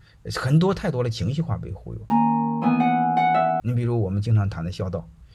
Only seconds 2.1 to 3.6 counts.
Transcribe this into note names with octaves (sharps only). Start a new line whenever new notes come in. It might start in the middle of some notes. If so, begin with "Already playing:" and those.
Already playing: D#3 A#3 C#4 G#5 A#5
E3 B3 G#5
F#5
F#5
E5